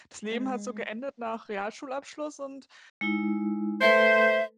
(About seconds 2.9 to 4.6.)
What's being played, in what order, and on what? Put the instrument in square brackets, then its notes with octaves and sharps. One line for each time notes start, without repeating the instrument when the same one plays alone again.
[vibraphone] G#3 D#4 E4
[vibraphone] A3 A4 B4 [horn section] C5 [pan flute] E5